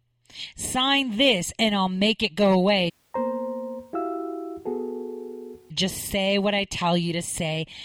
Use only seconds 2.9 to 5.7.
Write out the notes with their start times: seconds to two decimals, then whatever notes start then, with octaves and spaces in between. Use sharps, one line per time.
3.14 A#3 B3 C5 A#5
3.93 E4 F#4 G4 F5 E6
4.65 B3 F#4 G#4 A4